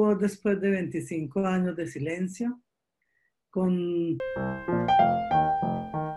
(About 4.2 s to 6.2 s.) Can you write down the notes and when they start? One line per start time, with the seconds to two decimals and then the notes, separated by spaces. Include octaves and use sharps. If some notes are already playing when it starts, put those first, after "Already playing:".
Already playing: C5
4.36 C2
4.68 A#2 F3
4.88 G5
4.99 F1 F5
5.31 D#2 D#3 G5
5.62 F1
5.94 D#3